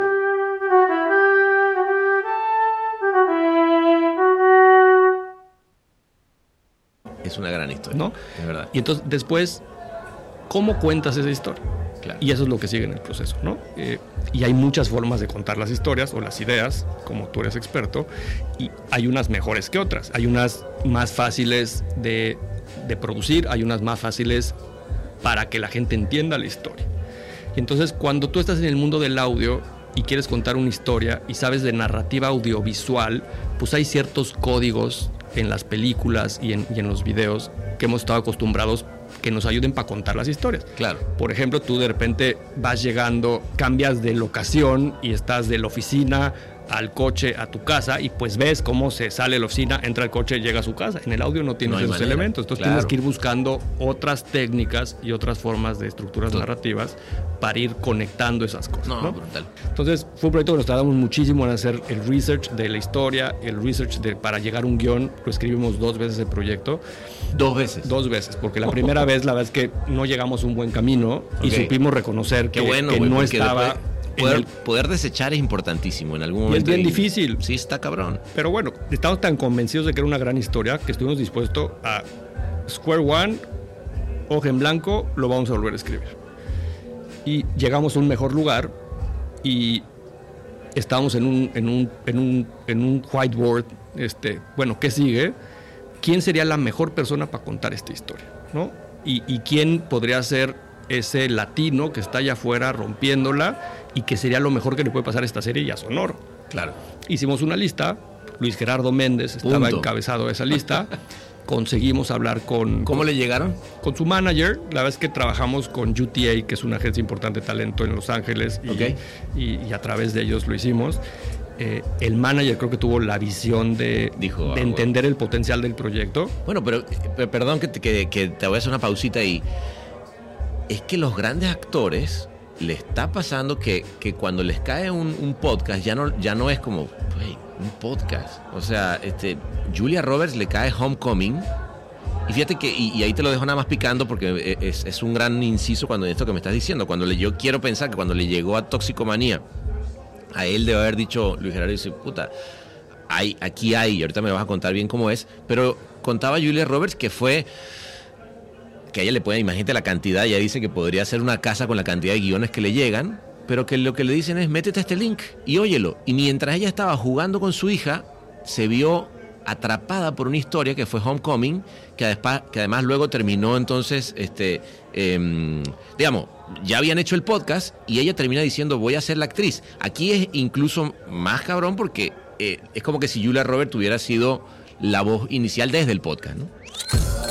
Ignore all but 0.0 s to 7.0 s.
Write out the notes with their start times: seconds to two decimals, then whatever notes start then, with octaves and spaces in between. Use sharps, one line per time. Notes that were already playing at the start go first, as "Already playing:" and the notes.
Already playing: G4
0.59 G4
0.69 F#4
0.87 E4
1.07 G4
1.74 F#4
1.84 G4
2.22 A4
3.00 G4
3.13 F#4
3.26 E4
4.15 F#4
4.36 F#4